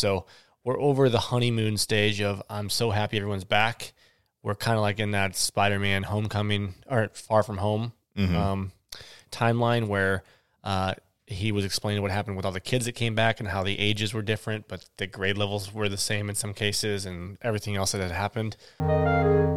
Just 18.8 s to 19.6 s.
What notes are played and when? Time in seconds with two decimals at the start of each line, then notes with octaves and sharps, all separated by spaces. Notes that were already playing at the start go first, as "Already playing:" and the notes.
Already playing: F2 D#3
18.89 D#5
19.05 F5
19.22 G#4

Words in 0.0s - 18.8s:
So we're over the honeymoon stage of I'm so happy everyone's back. We're kind of like in that Spider-Man Homecoming or Far From Home um, timeline where uh, he was explaining what happened with all the kids that came back and how the ages were different, but the grade levels were the same in some cases and everything else that had happened.